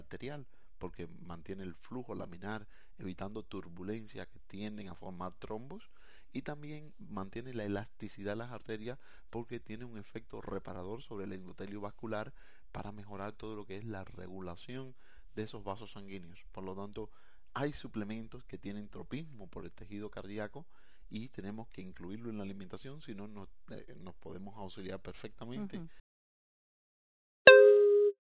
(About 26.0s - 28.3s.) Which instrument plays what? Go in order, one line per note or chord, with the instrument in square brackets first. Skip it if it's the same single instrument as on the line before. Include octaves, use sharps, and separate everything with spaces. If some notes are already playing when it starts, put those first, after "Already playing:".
[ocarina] G#4 [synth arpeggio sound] C5